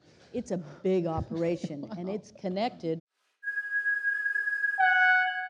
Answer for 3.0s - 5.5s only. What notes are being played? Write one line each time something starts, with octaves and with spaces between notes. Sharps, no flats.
G#6
F#5